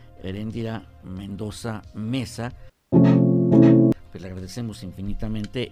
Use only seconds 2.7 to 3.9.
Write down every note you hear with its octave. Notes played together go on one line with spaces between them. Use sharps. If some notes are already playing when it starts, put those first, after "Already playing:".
C3 F3 A3 C#4 F4
C3 E3 A3 C#4 E4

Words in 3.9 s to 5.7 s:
pues le agradecemos infinitamente.